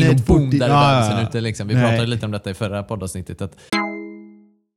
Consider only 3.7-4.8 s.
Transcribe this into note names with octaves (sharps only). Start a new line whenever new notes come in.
G#3 E4 C7